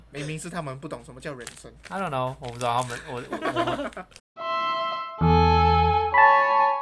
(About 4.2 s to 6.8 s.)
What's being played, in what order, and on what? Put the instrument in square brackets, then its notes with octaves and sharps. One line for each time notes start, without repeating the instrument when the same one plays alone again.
[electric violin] E5 C6
[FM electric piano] E2 [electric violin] A4 G#5
[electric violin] C#5 G#5 [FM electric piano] A5 B5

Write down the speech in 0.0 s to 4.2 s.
明明是他们不懂什么叫人生，I don't know，我不知道他们我我我，